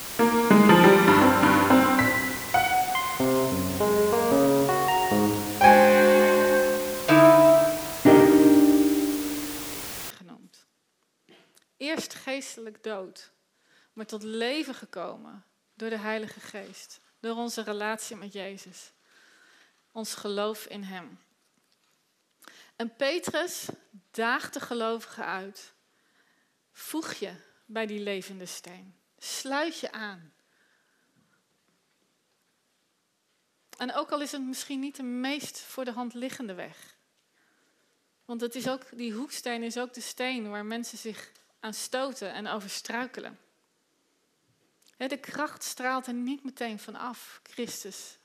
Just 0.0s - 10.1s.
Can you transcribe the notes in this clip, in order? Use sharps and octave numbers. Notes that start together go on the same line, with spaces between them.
A#3
G#3
F3
G3
G2
C4
G2
C4
B6
F#5
C6
C3
F#2
G#3
A#3
C#3
F#4
A#5
G#2
G#3 D4 F#4 C5 G5 G#5
D3 D#4 E4 A#4 E5
D4 D#4 G4 A#4 D#5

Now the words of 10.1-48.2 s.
genoemd. Eerst geestelijk dood, maar tot leven gekomen door de Heilige Geest, door onze relatie met Jezus, ons geloof in Hem. En Petrus daagt de gelovigen uit. Voeg je bij die levende steen. Sluit je aan. En ook al is het misschien niet de meest voor de hand liggende weg. Want het is ook, die hoeksteen is ook de steen waar mensen zich aan stoten en over struikelen. De kracht straalt er niet meteen van af, Christus,